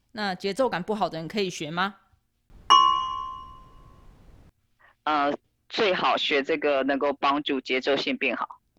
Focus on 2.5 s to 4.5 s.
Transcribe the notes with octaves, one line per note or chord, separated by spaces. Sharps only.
C6 C#6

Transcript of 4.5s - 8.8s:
呃，最好学这个能够帮助节奏性变好。